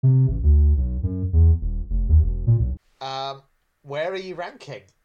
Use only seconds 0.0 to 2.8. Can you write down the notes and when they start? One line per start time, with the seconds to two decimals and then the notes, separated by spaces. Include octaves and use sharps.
0.03 C3
0.28 A1
0.43 D2
0.77 B1
1.03 F#2
1.33 E2
1.61 D#1
1.90 F1
2.09 D#2
2.23 E1
2.47 A#2
2.60 B1